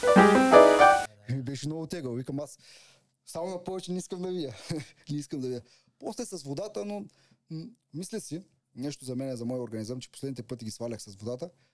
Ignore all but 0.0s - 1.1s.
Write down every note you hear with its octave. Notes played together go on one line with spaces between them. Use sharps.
B4 D5
G3 G#3 G4 G#4
C4
D#4 E4 G#4 B4 D5 D#5
D5 F#5 G5 D6
F#5